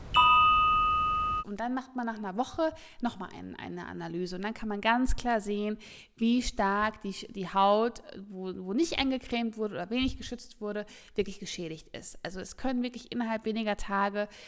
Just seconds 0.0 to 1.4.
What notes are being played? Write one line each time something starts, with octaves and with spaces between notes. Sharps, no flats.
B5 D#6 E7 F#7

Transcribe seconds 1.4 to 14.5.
Und dann macht man nach einer Woche nochmal ein, eine Analyse und dann kann man ganz klar sehen, wie stark die, die Haut, wo, wo nicht eingecremt wurde oder wenig geschützt wurde, wirklich geschädigt ist. Also es können wirklich innerhalb weniger Tage